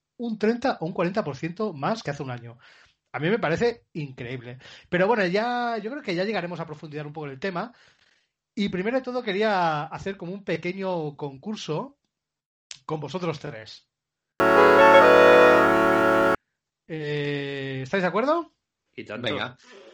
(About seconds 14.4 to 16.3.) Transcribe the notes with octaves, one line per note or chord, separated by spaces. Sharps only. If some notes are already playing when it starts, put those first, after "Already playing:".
Already playing: A2 F#3 C#4
G#4 B4
A4 C#5
C#5
B4 D#5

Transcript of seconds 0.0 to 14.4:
un 30 o un 40% más que hace un año. A mí me parece increíble. Pero bueno, ya yo creo que ya llegaremos a profundizar un poco en el tema. Y primero de todo quería hacer como un pequeño concurso con vosotros tres.